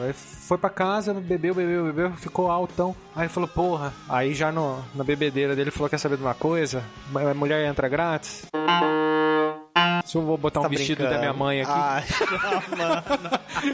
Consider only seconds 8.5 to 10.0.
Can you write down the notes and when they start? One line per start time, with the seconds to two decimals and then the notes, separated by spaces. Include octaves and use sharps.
8.54 D#3
8.67 F3
8.81 D#3
9.76 F3